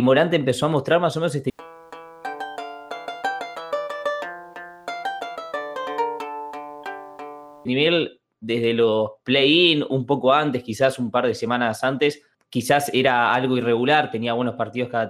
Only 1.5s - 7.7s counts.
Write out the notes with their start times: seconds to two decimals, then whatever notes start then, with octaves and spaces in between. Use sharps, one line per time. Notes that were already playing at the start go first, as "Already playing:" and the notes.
1.59 E3
1.92 E3
2.25 D3 G5
2.40 G5
2.58 D3 F5
2.91 E3 F5
3.08 F5
3.24 E3 G5
3.41 F5
3.56 E3 E5
3.73 D5
3.90 E3 D5
4.05 D5
4.22 F3
4.56 F3
4.88 E3 F5
5.05 G5
5.21 E3 F5
5.38 E5
5.54 D3 D5
5.76 C5
5.87 D3
5.98 A#4
6.20 D3 A4
6.53 D3
6.86 D3 G4
7.19 D3